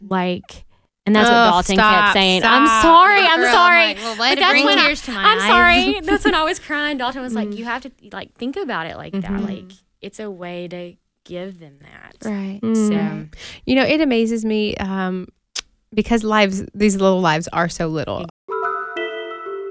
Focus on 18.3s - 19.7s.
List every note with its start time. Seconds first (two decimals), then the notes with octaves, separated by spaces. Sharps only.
18.48 G4 A4 B5 E6 F6
18.62 F5 D#6 E6 F#6
18.96 F4 A4 E5 B6 E7 G7
19.31 E6
19.46 G4